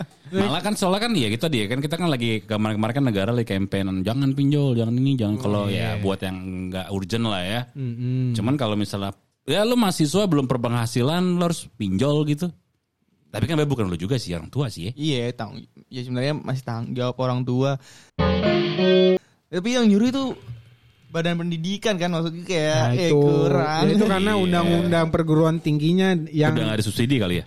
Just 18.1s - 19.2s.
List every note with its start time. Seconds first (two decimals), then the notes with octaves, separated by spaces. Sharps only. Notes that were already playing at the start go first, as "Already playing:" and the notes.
18.19 E2 D3 F3 F#3
18.43 D3 D#3 G#3 F4
18.78 F#3 D#5 A#5